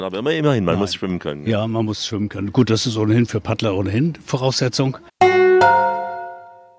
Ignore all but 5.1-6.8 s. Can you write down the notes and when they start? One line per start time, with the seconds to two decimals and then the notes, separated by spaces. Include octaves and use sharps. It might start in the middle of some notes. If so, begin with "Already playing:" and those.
5.21 F#4 F#5
5.61 C5 F5 A#5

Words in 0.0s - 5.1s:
Aber immerhin, man Nein. muss schwimmen können. Ja, man muss schwimmen können. Gut, das ist ohnehin für Paddler ohnehin Voraussetzung.